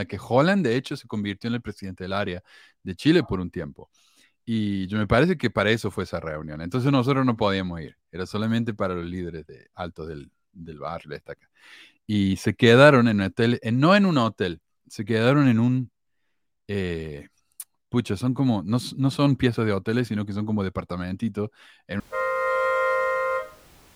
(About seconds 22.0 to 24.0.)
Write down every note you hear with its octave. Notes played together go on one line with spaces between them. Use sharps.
A#4 C5 D#5